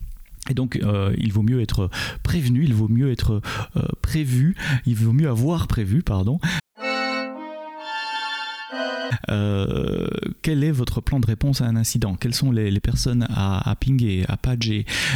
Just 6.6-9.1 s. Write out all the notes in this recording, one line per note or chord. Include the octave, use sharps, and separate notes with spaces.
A3 C4 E6 F#6 A#6 C#7
D#4
A5 C#6 F6 G6 A6
B3 C4 D#5 E5 F#6 G6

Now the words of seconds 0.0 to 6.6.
Et donc, euh, il vaut mieux être prévenu, il vaut mieux être euh, prévu, il vaut mieux avoir prévu, pardon,